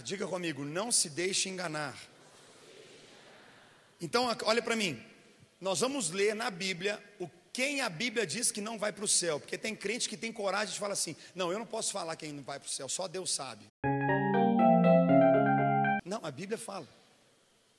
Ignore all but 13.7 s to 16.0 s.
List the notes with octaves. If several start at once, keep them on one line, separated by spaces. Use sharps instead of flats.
C#3 G#5
G#5
G3 A#5
A#3 G5
F3 E5
C4 E5
C#3 F5
G5
G#3 F5
G5
G#3 F5
G5